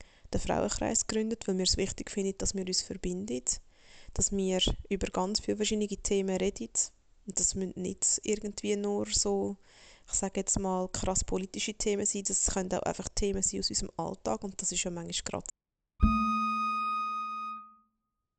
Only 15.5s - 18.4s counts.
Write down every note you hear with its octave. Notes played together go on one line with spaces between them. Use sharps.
A3 D#6